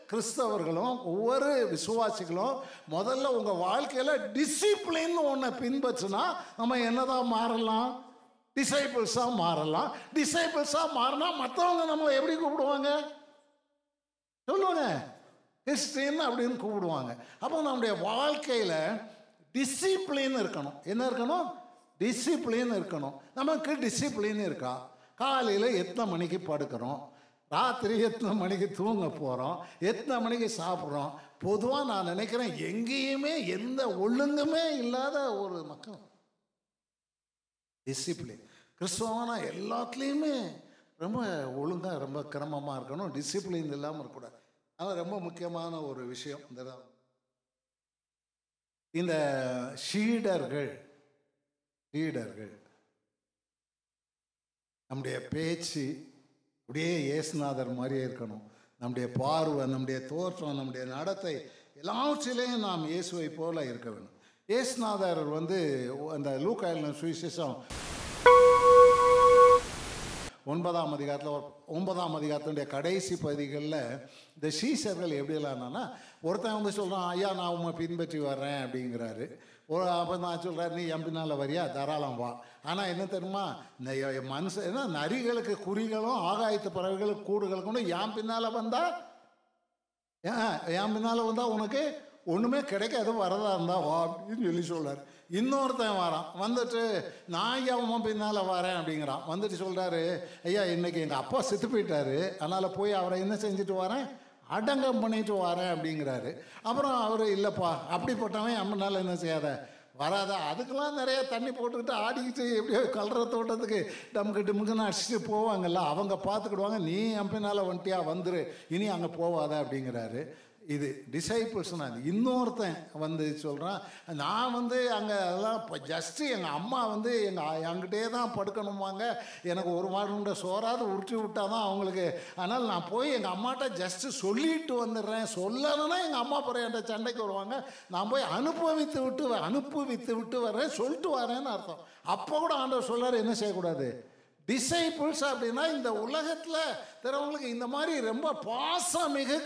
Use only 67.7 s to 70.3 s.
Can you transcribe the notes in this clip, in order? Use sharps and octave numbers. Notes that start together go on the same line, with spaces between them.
B4 C#6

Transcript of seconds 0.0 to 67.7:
கிறிஸ்தவர்களும் ஒவ்வொரு விசுவாசிகளும் முதல்ல உங்கள் வாழ்க்கையில் டிசிப்ளின் ஒன்றை பின்பற்றுனா நம்ம என்னதான் மாறலாம்? டிசைபிள்ஸாக மாறலாம். டிசைபிள்ஸாக மாறினா மற்றவங்க நம்மளை எப்படி கூப்பிடுவாங்க? சொல்லுவாங்க கிறிஸ்டின் அப்படின்னு கூப்பிடுவாங்க. அப்போ நம்முடைய வாழ்க்கையில் டிசிப்ளின் இருக்கணும். என்ன இருக்கணும்? டிசிப்ளின் இருக்கணும். நமக்கு டிசிப்ளின் இருக்கா? காலையில் எத்தனை மணிக்கு படுக்கிறோம்? ராத்திரி எத்தனை மணிக்கு தூங்க போகிறோம் எத்தனை மணிக்கு சாப்பிட்றோம்? பொதுவாக நான் நினைக்கிறேன் எங்கேயுமே எந்த ஒழுங்குமே இல்லாத ஒரு மக்கள். டிசிப்ளின் கிறிஸ்தவனா எல்லாத்துலேயுமே ரொம்ப ஒழுங்காக ரொம்ப கிரமமாக இருக்கணும். டிசிப்ளின் இல்லாமல் இருக்கக்கூடாது. அது ரொம்ப முக்கியமான ஒரு விஷயம். இந்த இந்த ஷீடர்கள் ஷீடர்கள். நம்முடைய பேச்சு அப்படியே இயேசுநாதர் மாதிரியே இருக்கணும். நம்முடைய பார்வை நம்முடைய தோற்றம் நம்முடைய நடத்தை எல்லாவற்றிலையும் நாம் இயேசுவை போல இருக்க வேணும் ஏசுநாதர் வந்து அந்த லூக்காயில் சுவிசேஷம்